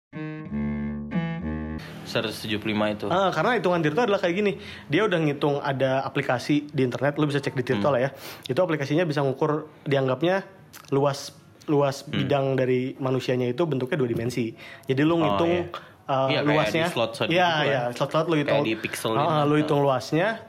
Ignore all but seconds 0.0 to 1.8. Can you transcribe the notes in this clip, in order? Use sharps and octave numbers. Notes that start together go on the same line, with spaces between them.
D#3
D2
E3
D#2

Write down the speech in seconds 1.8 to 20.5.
175 itu. Uh, karena hitungan Tirto adalah kayak gini. Dia udah ngitung ada aplikasi di internet, lo bisa cek di Tirto hmm. lah ya. Itu aplikasinya bisa ngukur dianggapnya luas luas hmm. bidang dari manusianya itu bentuknya dua dimensi. Jadi lu oh, ngitung oh, iya. Uh, iya, luasnya, slot, iya iya slot-slot lu hitung, di pixel uh, lu hitung luasnya,